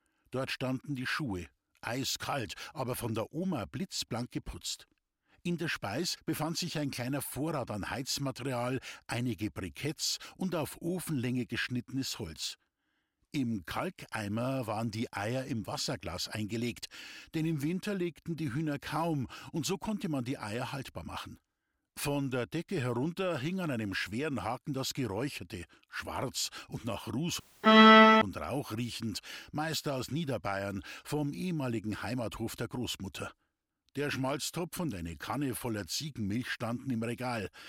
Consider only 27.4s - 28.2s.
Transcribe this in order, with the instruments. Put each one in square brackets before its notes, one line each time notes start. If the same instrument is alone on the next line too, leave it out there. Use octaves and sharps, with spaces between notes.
[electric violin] A3 E5